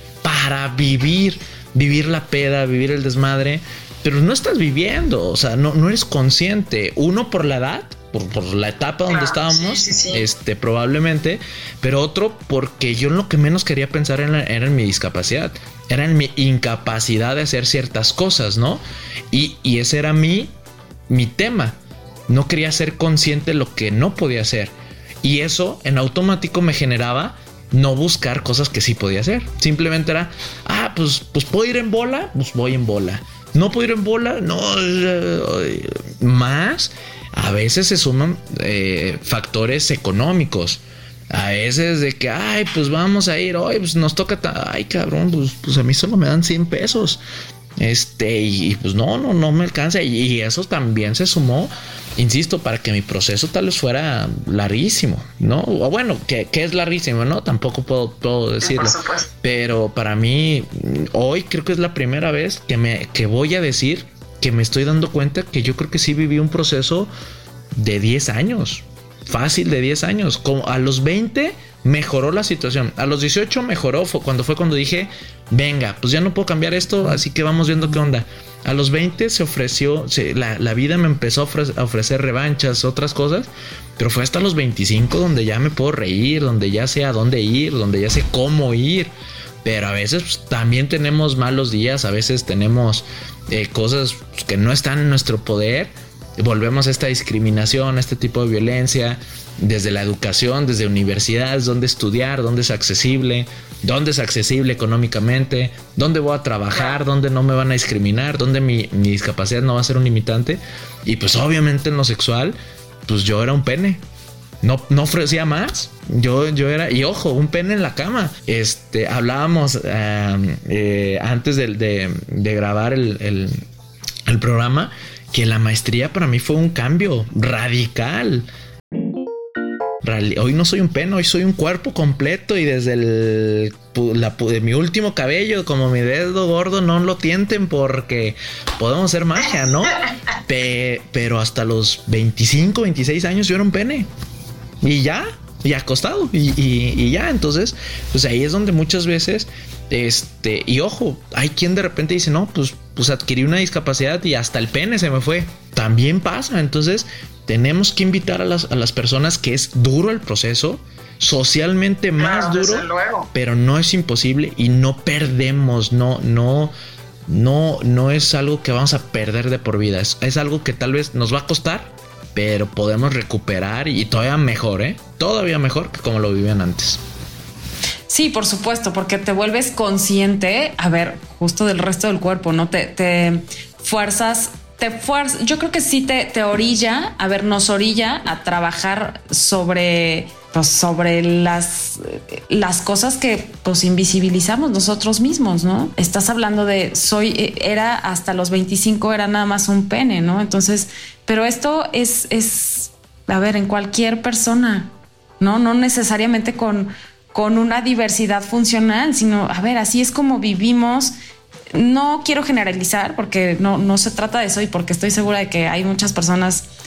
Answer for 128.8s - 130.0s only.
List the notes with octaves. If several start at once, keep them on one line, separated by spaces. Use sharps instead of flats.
E3 F#3 G3 A3 A#3 C#4
C4 F4
A#4
A#3 D4 F4 F6 F#6 A#6
A4 C5 F5 G#5 B5